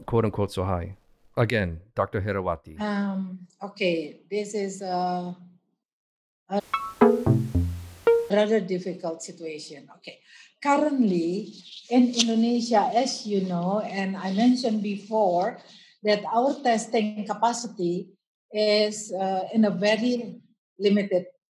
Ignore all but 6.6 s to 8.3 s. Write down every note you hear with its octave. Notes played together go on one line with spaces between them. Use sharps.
C#6 E6
A#3 B3 G#4 A4 B4
A2 C3
F2
A#4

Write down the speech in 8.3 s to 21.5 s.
rather difficult situation. Okay, currently in Indonesia, as you know, and I mentioned before, that our testing capacity is uh, in a very limited